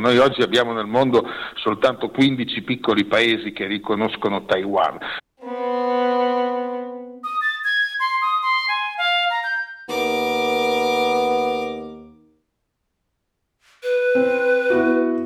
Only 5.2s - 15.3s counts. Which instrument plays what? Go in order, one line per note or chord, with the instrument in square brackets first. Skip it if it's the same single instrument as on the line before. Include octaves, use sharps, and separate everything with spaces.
[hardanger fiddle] B3 C4
[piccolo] D#6
A6
G#6
C6
D#6
C6
G#5
F5
A#5
G6
[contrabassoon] D#2 [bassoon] B3 [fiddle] A#4 D6
[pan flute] B4
[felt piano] C4
B3 E4 F#4